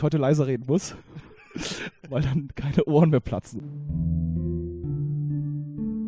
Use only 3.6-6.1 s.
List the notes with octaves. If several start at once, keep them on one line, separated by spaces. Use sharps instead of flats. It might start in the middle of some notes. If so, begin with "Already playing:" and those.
Already playing: D3
E2
F3
D3
D4
A3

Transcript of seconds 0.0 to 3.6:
heute leiser reden muss. Weil dann keine Ohren mehr platzen.